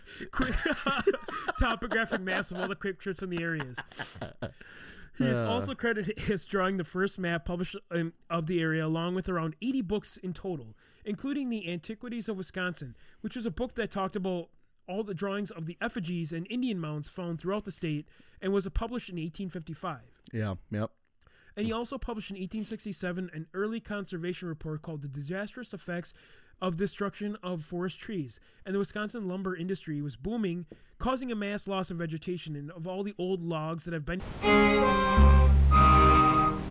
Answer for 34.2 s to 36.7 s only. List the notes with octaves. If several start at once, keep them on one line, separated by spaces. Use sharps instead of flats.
G#3 C#4 G#4
G3 C5
C#2
C3 D#3 G3 D#6